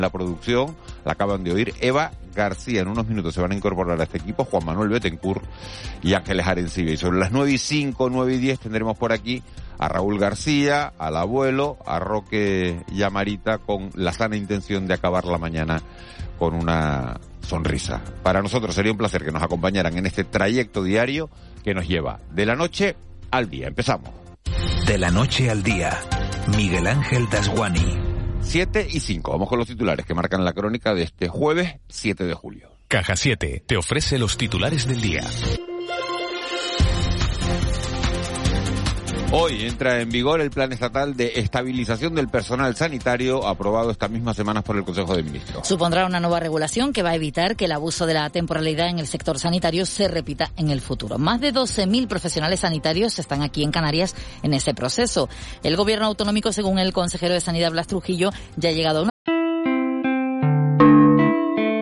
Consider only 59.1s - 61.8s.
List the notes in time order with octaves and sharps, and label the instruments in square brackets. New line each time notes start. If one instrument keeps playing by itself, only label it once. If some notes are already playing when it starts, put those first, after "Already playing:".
[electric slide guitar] E4
C4
C4
D3
[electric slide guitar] A3 [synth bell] D4
[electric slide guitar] E4
A3